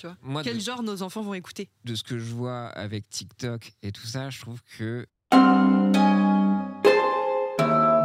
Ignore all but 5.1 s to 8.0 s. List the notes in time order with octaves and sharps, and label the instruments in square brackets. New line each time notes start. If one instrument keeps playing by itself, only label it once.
[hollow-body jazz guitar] G2 C4 F#5 [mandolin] F6
[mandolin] C#4 D#5 G#5
[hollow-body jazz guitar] G#4 C5 [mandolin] A5 C6
[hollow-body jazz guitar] D#2 [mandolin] E4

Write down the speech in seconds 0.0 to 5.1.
tu vois. Moi, Quel de, genre nos enfants vont écouter? De ce que je vois avec TikTok et tout ça, je trouve que.